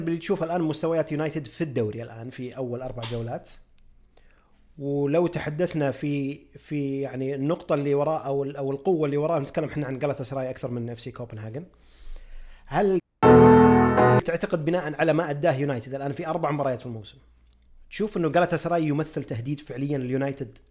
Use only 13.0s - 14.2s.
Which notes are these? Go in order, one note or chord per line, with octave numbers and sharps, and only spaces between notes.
E2 B2 G#3 B3 A4
B2 G#3 B3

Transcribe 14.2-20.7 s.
تعتقد بناء على ما أداه يونايتد الآن في أربع مباريات في الموسم تشوف إنه جالطة سراي يمثل تهديد فعليا لليونايتد